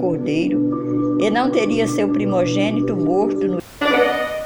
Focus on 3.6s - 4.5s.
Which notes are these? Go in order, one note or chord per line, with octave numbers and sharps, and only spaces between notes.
D4
D5
B3
D#5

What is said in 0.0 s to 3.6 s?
cordeiro e não teria seu primogênito morto no